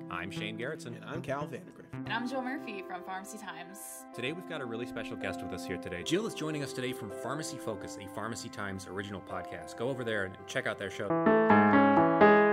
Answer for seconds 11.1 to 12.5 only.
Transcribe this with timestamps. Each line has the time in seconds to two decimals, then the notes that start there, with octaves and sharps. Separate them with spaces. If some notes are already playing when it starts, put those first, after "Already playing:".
Already playing: E3
11.26 A3
11.50 G#2
11.73 C#4
11.97 E3
12.21 G#3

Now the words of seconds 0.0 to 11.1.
I'm Shane Garrettson. And I'm Cal Vandegrift. And I'm Jill Murphy from Pharmacy Times. Today we've got a really special guest with us here today. Jill is joining us today from Pharmacy Focus, a Pharmacy Times original podcast. Go over there and check out their show.